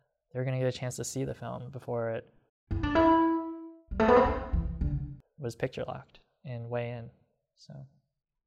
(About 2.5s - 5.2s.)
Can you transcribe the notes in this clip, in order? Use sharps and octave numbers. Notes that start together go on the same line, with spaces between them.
E4
D4
E4
G3
A3
B3
C4
D4
E3
D3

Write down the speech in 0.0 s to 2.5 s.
they were going to get a chance to see the film before it